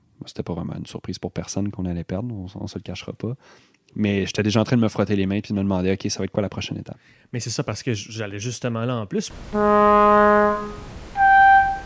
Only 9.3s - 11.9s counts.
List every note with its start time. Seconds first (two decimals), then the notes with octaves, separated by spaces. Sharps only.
9.55 G#3
11.18 G5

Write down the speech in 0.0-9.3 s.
c'était pas vraiment une surprise pour personne qu'on allait perdre, on, on se le cachera pas. Mais j'étais déjà en train de me frotter les mains puis de me demander, OK, ça va être quoi la prochaine étape? Mais c'est ça, parce que j'allais justement là en plus.